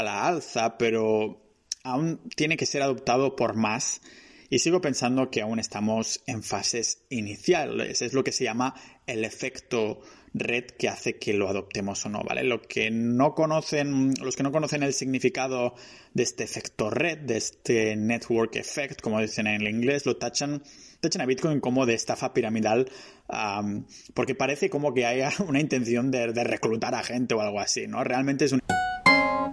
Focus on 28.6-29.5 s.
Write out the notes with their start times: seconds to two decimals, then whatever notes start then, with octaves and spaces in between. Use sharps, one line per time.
28.69 F#5
29.06 F2 C#4 C6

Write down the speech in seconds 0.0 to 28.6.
a la alza, pero aún tiene que ser adoptado por más y sigo pensando que aún estamos en fases iniciales. Es lo que se llama el efecto red que hace que lo adoptemos o no, ¿vale? Lo que no conocen, los que no conocen el significado de este efecto red, de este network effect, como dicen en el inglés, lo tachan, tachan a Bitcoin como de estafa piramidal, porque parece como que haya una intención de, de reclutar a gente o algo así, ¿no? Realmente es un